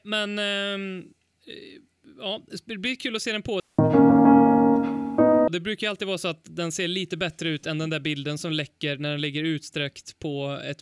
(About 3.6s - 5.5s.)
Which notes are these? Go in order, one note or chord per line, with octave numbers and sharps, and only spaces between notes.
D#3
A#3 C#4
A#3 C#4
A#3 C#4
B3 D#4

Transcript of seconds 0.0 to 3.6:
men... Um, ja, det blir kul att se den på.